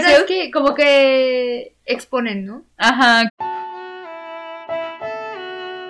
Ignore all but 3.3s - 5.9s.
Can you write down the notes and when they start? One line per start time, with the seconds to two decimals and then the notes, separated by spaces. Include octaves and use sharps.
3.40 F#4 A5
3.72 F#4
4.04 E4
4.69 E4 E5
5.01 A4 E5
5.34 F#4